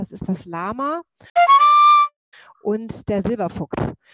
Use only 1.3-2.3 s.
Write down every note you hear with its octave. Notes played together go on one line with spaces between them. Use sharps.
F5
C#6
D6